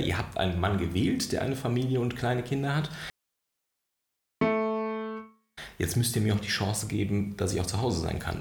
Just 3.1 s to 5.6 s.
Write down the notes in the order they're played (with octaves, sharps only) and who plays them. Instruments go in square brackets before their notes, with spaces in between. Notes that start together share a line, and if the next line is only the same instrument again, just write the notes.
[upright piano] A3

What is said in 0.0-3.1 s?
Ihr habt einen Mann gewählt, der eine Familie und kleine Kinder hat.